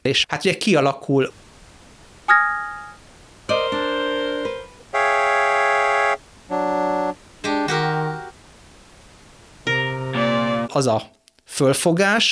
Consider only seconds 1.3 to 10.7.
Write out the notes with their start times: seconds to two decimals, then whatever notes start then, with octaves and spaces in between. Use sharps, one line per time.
2.28 G#5 D#6 F6 G#6 A#6
3.49 A#4 C5 D5 D#5
3.72 D4
4.45 B4
4.94 G#4 C#5 E5 F5 G5
6.51 F#3 D4
7.44 G#3 D4 G4
7.68 D#3 F#4 G4 A#4
9.67 C3 A#4
10.16 A#2 D5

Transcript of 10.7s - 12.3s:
az a fölfogás,